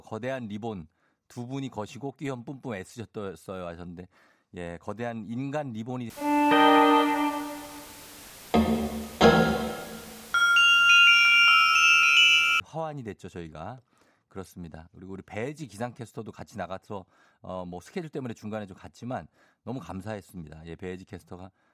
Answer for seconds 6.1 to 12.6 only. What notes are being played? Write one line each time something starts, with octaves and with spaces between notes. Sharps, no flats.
D4
A#4 D#5 G5
D2
D2 D3 E3 C4 A#4 G#5
F6
F7
D#7
D7
F6
E6
E7
D#7
F#7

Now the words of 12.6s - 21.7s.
화환이 됐죠 저희가 그렇습니다. 그리고 우리 배지 기상캐스터도 같이 나가서 어뭐 스케줄 때문에 중간에 좀 갔지만 너무 감사했습니다. 예 배지 캐스터가